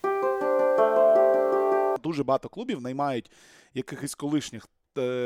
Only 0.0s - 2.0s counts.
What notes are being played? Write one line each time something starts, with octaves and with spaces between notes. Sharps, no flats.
G4
C5
D4
D4
A3
C5
G4
D4
G4
G4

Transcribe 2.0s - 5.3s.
Дуже багато клубів наймають якихось колишніх Е,